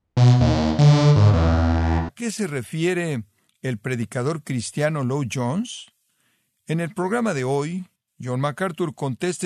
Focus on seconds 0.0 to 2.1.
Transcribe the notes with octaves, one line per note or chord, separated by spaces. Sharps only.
B2
D#2
D3
G#2
E2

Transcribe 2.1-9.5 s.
qué se refiere el predicador cristiano Law Jones? En el programa de hoy, John MacArthur contesta